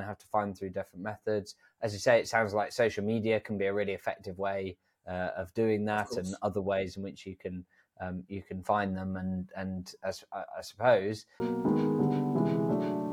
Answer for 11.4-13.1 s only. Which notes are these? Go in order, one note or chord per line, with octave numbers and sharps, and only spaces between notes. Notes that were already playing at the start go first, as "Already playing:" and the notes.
Already playing: B2 F#3 A#3
D#3 G#3 B3
D3 G3 B3
C3 E3 G#3
F#3 A3 D4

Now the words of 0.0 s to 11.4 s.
have to find through different methods. As you say, it sounds like social media can be a really effective way uh, of doing that, course. and other ways in which you can um, you can find them and and as I, I suppose